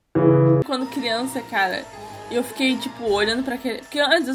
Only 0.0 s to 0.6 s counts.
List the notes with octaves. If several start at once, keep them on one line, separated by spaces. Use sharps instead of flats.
C#3 E3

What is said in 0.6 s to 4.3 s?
quando criança, cara. E eu fiquei, tipo, olhando para aquele. Porque antes eu